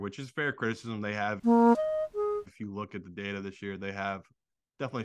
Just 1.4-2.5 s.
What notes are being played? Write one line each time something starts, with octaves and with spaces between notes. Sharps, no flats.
A#3
D#5
G#4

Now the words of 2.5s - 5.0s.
If you look at the data this year, they have definitely